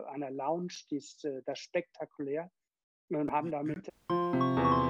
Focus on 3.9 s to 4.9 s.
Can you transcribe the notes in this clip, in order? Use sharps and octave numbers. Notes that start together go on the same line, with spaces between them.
F3 C6
C3
C#6
E2
C#6
C6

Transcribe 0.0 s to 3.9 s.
einer Lounge, die ist äh, das spektakulär. Und haben damit,